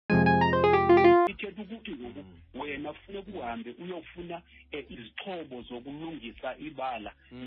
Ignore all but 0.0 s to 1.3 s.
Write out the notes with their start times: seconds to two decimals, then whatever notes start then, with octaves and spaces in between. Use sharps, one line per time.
0.10 F2 C3 F3 G#3 G#5
0.26 G#5
0.41 A#5
0.53 C5
0.64 G#4
0.73 G4
0.89 F4
0.97 G4
1.04 F4